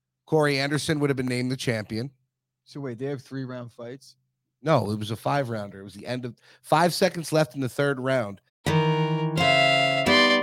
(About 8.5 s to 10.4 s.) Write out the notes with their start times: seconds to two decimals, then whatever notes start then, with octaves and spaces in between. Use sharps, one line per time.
8.66 D#3 E3 A#4
9.37 C#3 C5 E5 F5
10.06 G3 B3 D#4 D5 C6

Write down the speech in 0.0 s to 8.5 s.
Corey Anderson would have been named the champion. So wait, they have three round fights. No, it was a five rounder. It was the end of five seconds left in the third round.